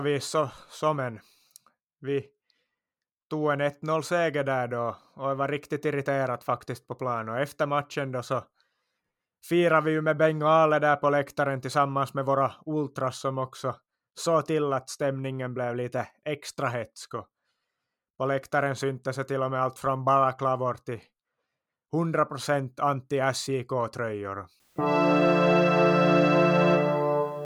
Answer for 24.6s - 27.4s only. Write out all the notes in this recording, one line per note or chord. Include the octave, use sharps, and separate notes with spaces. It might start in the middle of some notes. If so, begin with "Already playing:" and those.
D3 F3 E5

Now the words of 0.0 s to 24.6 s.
vis så, som en. Vi tog en 1-0-seger där då och jag var riktigt irriterad faktiskt på plan och efter matchen då så firade vi ju med Beng och Ale där på läktaren tillsammans med våra ultras som också såg till att stämningen blev lite extra hetsk på läktaren syntes det till och med allt från balaklavor till 100% anti-SJK-tröjor.